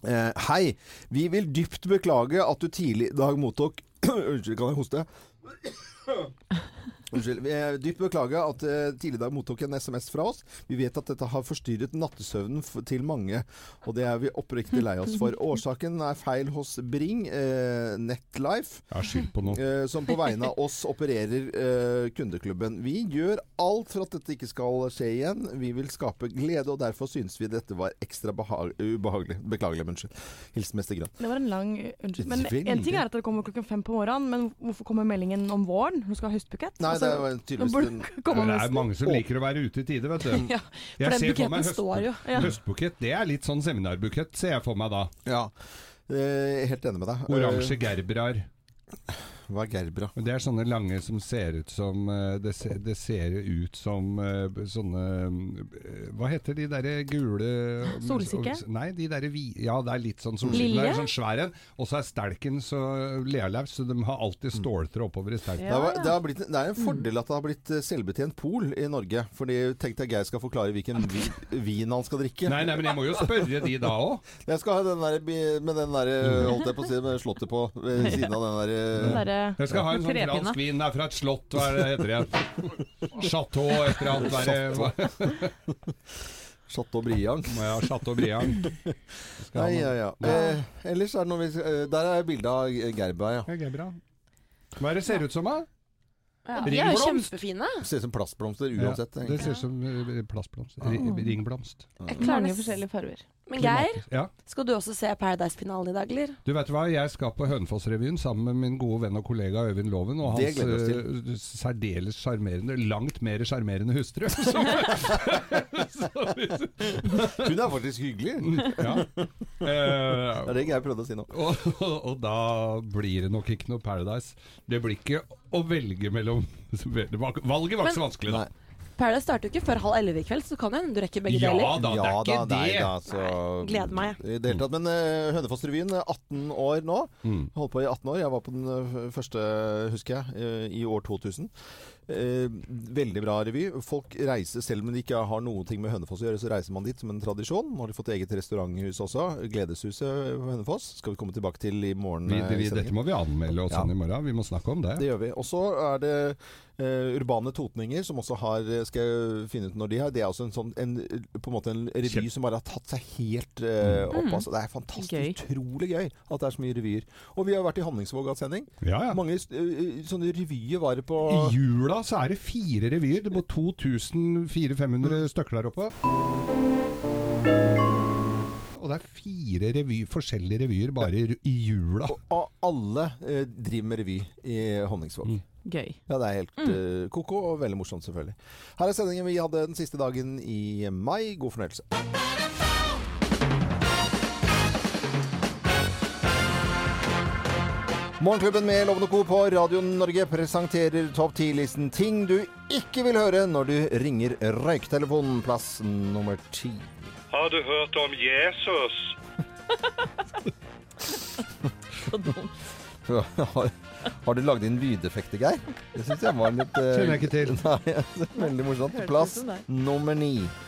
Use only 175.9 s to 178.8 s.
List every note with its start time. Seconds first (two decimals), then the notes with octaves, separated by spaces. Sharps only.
176.04 E2 C3 B5
176.48 D2 C4
177.03 A#2 D3
177.45 C#2 A2 D#4 B4 D#5
177.76 C6 C#6 C7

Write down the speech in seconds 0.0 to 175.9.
Eh, hei. Vi vil dypt beklage at du tidlig i dag mottok Unnskyld, kan jeg hoste? Unnskyld. Vi er dypt beklage at eh, tidligere i dag mottok en SMS fra oss. Vi vet at dette har forstyrret nattesøvnen f til mange, og det er vi oppriktig lei oss for. Årsaken er feil hos Bring, eh, Netlife, Jeg har skyld på noe. eh, som på vegne av oss opererer eh, kundeklubben. Vi gjør alt for at dette ikke skal skje igjen. Vi vil skape glede, og derfor syns vi dette var ekstra ubehagelig. Beklagelig, unnskyld. Hilsen Mester Grønn. Det var en lang Unnskyld. Men en ting er at det kommer klokken fem på morgenen, men hvorfor kommer meldingen om våren? Hun skal ha høstbukett? Nei, det er jo tydeligvis en det stund det er mange som liker å være ute i tide, vet du. Ja, for Jeg den buketten står jo. Ja. Høstbukett, det er litt sånn seminarbukett, ser jeg for meg da. Ja. Eh, helt enig med deg. Oransje gerberar. Hva er gerbra? Det er sånne lange som ser ut som eh, Det ser, det ser ut som eh, sånne eh, Hva heter de derre gule Solsikke? Nei, de derre. Ja, det er litt sånn solsikke. Lilje? Sånn svær en. Og så er stelken så lealaus, så de har alltid ståltråd oppover i stelken. Det, ja. det, har blitt, det er en fordel at det har blitt selvbetjent pol i Norge. Fordi tenkte jeg Geir skal forklare hvilken vi, vin han skal drikke. Nei, nei, men jeg må jo spørre de da òg. Jeg skal ha den der med den der, eh, holdt jeg på å si, med slottet på ved siden av den der Den derre- Jeg skal ha en sånn fransk vin. Det er fra et slott, hva det heter det? Chateau et eller annet. Hva- Chateau Briang. Ja, Chateau Briang. Nei, ja, ja. Eh, ellers er det noe vi eh, Der er bilde av Gerba, ja. Gerbra. Hva er det ser ut som, da? Ja, de er jo kjempefine. Det Ser ut som plastblomster Ja, det ser ut som eh, plastblomst. Ringblomst. Jeg klarer Mange forskjellige farger. Men Geir, Ja. skal du også se Paradise-finalen i dag, eller? Du vet hva, jeg skal på Hønefoss-revyen sammen med min gode venn og kollega Øyvind Loven og hans eh, særdeles sjarmerende, langt mer sjarmerende hustru. Hun er faktisk hyggelig. ja. Det Eh, er det Geir prøvde å si nå. og, og, og da blir det nok ikke noe Paradise. Det blir ikke å velge mellom Valget var ikke så vanskelig, da. Nei. Paradise starter jo ikke før halv elleve i kveld, så kan hende du rekker begge Ja deler. da, det er ikke nei, det. da, Nei, gleder meg. I det hele tatt. Men uh, Hønefoss-revyen, eh, 18 år nå. Mm. Holdt på i 18 år. Jeg var på den eh, første, husker jeg, eh, i år 2000. Eh, veldig bra revy. Folk reiser, selv om de ikke har noe med Hønefoss å gjøre, så reiser man dit som en tradisjon. Nå har de fått eget restauranthus også. Gledeshuset på Hønefoss. Skal vi komme tilbake til i morgen. Vi, eh, vi, dette må vi anmelde og Ja. sånn i morgen. Vi må snakke om det. Det gjør vi. Og så er det eh, Urbane Totninger, som også har Skal jeg finne ut når de har Det er også en sånn en, på en måte en revy som bare har tatt seg helt eh, opp. Mm. Altså. Det er fantastisk Gøy. utrolig gøy at det er så mye revyer. Og vi har vært i Hanningsvåg-avsending. sending. Ja, ja. Mange uh, sånne revyer var det på I jula så er det fire revyer. Det bor 2400-500 stykker der oppe.